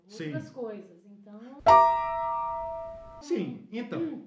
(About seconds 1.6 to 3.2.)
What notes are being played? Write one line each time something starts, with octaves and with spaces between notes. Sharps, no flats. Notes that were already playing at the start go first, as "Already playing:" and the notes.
E5 A#5 D6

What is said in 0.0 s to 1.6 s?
Outras Sim. coisas. Então.